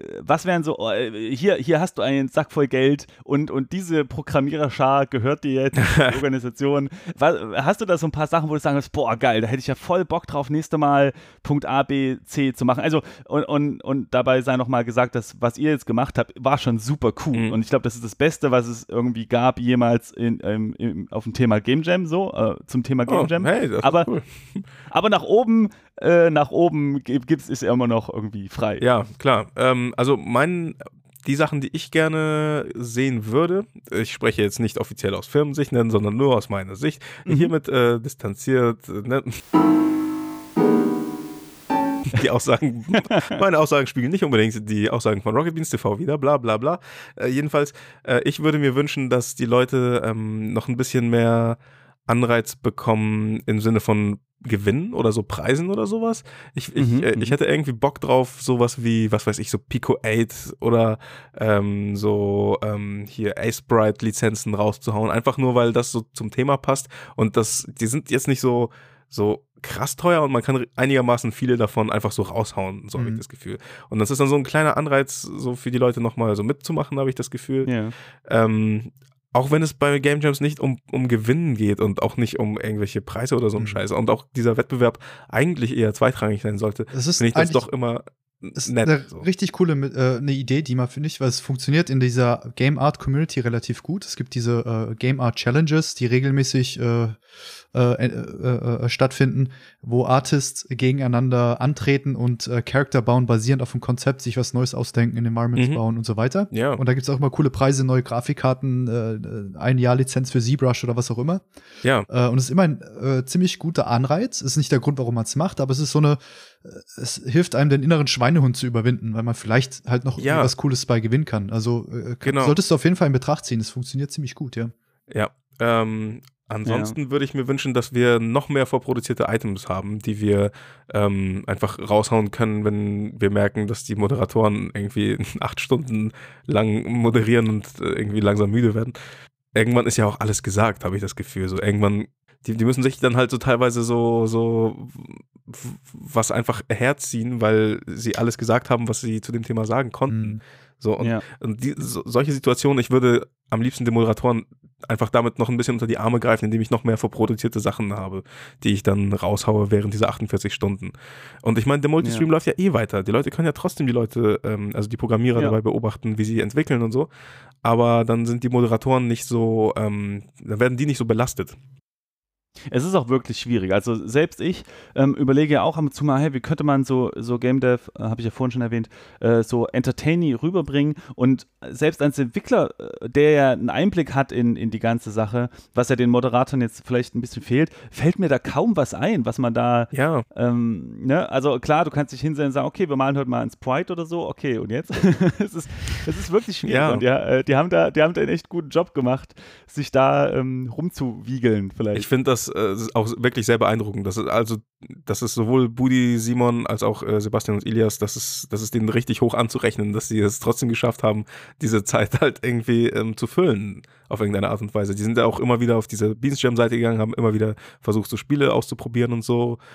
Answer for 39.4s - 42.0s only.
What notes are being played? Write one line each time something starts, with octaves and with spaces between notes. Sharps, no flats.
G#1 D#3 B5 E6
D3 D#3 G3 G#3 A#3 B3
C#4 G5 A5